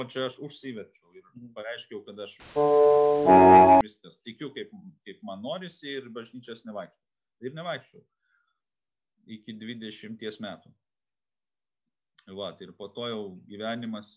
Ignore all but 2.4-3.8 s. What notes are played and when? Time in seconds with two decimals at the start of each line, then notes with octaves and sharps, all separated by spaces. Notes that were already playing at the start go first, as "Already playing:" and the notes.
2.56 D3
3.26 F#2 E4 G#5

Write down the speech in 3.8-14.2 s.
viskas tikiu, kaip, kaip man norisi ir bažnyčias nevaikščiau. Ir nevaikščiau iki 20 metų. Va, ir po to jau gyvenimas